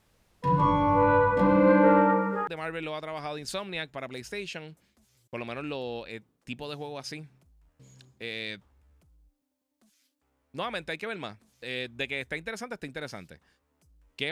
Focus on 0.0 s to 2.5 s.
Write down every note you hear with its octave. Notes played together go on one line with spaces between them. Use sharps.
D3 F3 B4
F#1 G#2 D4 C#6
B4
G3 D4 D#4 C5
A#4
G#4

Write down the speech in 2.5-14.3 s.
de Marvel lo ha trabajado Insomniac para PlayStation. Por lo menos los eh, tipos de juegos así. nuevamente, hay que ver más. de que está interesante, está interesante. ¿Qué